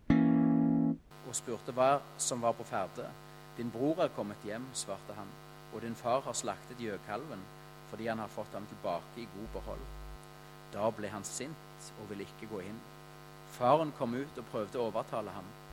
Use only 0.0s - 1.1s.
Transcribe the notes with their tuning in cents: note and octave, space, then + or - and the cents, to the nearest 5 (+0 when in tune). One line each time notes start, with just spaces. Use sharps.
E3 -5 A#3 +0 C#4 +0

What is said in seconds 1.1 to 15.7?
og spurte hva som var på ferde. Din bror er kommet hjem, svarte han, og din far har slaktet gjøkalven fordi han har fått ham tilbake i god behold. Da ble han sint og ville ikke gå inn. Faren kom ut og prøvde å overtale ham,